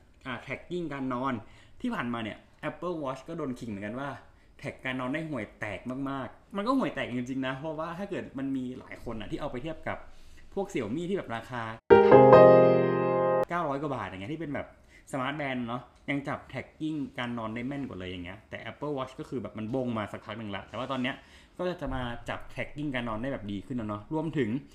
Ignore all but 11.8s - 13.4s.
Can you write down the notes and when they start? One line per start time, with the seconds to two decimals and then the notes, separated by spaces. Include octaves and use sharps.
11.90 G#3 G4 A#4
12.11 C3 G#4 C5
12.33 F3 C5 D#5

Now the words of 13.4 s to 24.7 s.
900 กว่าบาทอย่างเงี้ยที่เป็นแบบ smart band เนาะยังจับ tracking การนอนได้แม่นกว่าเลยอย่างเงี้ยแต่ Apple Watch ก็คือแบบมันบ้งมาสักพักหนึ่งละ แต่ว่าตอนเนี้ย ก็จะมาจับแท็กกิ้งการนอนได้แบบดีขึ้นแล้วเนาะรวมถึง